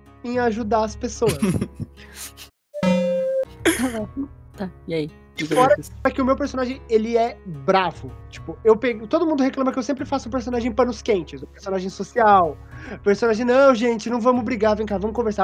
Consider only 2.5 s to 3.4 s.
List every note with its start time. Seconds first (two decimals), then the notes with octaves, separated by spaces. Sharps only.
2.74 D5
2.83 F#3 C5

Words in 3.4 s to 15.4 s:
tá, e aí? Fora é que o meu personagem, ele é bravo. Tipo, eu pego. Todo mundo reclama que eu sempre faço um personagem panos quentes. Um personagem social. Personagem, não, gente, não vamos brigar, vem cá, vamos conversar.